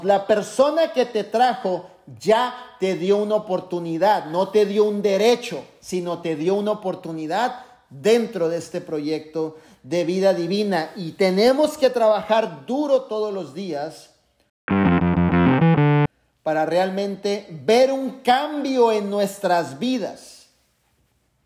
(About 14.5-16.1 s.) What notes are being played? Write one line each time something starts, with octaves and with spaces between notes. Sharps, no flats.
G2
F2
F2
F2
F2
C3
E3
D3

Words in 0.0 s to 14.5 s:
La persona que te trajo ya te dio una oportunidad, no te dio un derecho, sino te dio una oportunidad dentro de este proyecto de vida divina. Y tenemos que trabajar duro todos los días